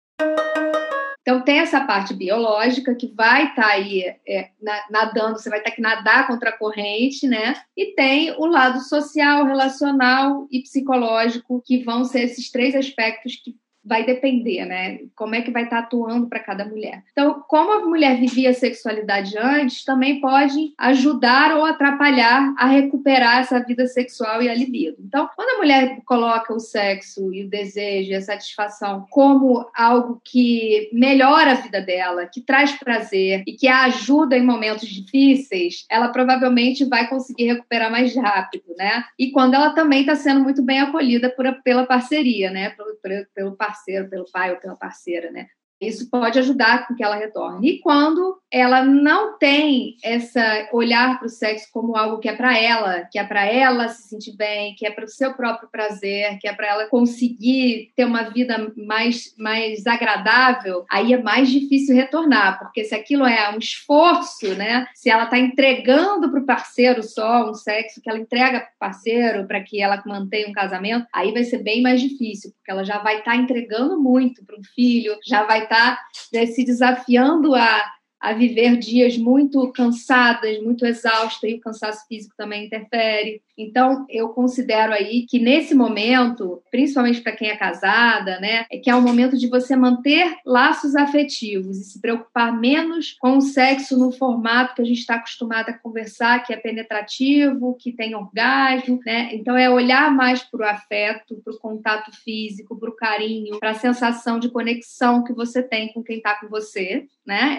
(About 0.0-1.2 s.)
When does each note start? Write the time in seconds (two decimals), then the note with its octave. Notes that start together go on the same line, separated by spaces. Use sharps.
0.19 D#4
0.37 D#5
0.55 D#4
0.74 D#5
0.91 C#5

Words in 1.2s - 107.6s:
Então tem essa parte biológica que vai estar tá aí é, nadando, você vai ter que nadar contra a corrente, né? E tem o lado social, relacional e psicológico que vão ser esses três aspectos aspectos que vai depender, né? Como é que vai estar atuando para cada mulher. Então, como a mulher vivia a sexualidade antes, também pode ajudar ou atrapalhar a recuperar essa vida sexual e a libido. Então, quando a mulher coloca o sexo e o desejo e a satisfação como algo que melhora a vida dela, que traz prazer e que a ajuda em momentos difíceis, ela provavelmente vai conseguir recuperar mais rápido, né? E quando ela também está sendo muito bem acolhida por, pela parceria, né? Pelo, parceiro, pelo pai ou pela parceira, né? Isso pode ajudar com que ela retorne. E quando ela não tem essa olhar para o sexo como algo que é para ela, que é para ela se sentir bem, que é para o seu próprio prazer, que é para ela conseguir ter uma vida mais, mais agradável, aí é mais difícil retornar, porque se aquilo é um esforço, né? Se ela está entregando para o parceiro só um sexo que ela entrega para o parceiro para que ela mantenha um casamento, aí vai ser bem mais difícil, porque ela já vai estar tá entregando muito para um filho, já vai estar tá, né, se desafiando a a viver dias muito cansadas, muito exaustas, e o cansaço físico também interfere. Então, eu considero aí que nesse momento, principalmente para quem é casada, né, é que é um momento de você manter laços afetivos e se preocupar menos com o sexo no formato que a gente está acostumado a conversar, que é penetrativo, que tem orgasmo, né? Então, é olhar mais para o afeto, para o contato físico, para o carinho, para a sensação de conexão que você tem com quem está com você, né?